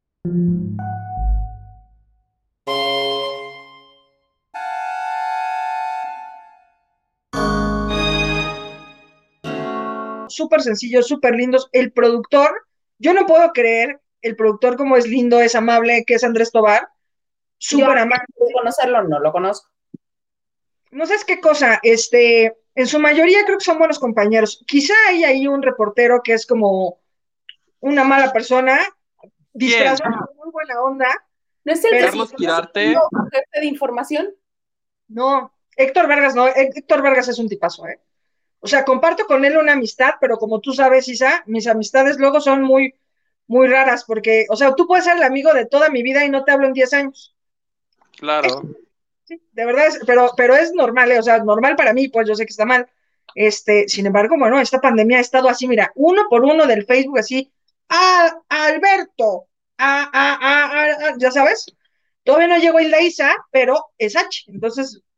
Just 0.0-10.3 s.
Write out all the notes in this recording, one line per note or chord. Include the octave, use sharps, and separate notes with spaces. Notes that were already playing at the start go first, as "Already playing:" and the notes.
F3
G#2
F#5
G#1
C#3 C6
F5 F#5 G#5 A5
G#1 G#3 A#3 B3 C#4 C#6
D#3 G#4 D#6
A3 C#4 F#4 C5